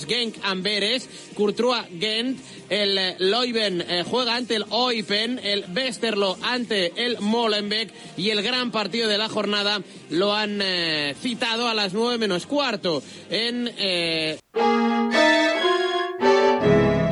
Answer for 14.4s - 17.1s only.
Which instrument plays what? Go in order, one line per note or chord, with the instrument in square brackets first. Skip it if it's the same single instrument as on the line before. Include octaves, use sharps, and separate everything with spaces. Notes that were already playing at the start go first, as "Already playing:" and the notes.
[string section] A#3 G#4
D#4 E5 A6 B6 C#7
F4 F#4 G#6
B3 G4 A4 C#5 D5
B1 G2 C3 E3 G#3 E5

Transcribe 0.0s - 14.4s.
Genk Amberes, Courtois Gent, el Leuven eh, juega ante el Oipen, el Westerlo ante el Molenbeek y el gran partido de la jornada lo han eh, citado a las nueve menos cuarto en eh,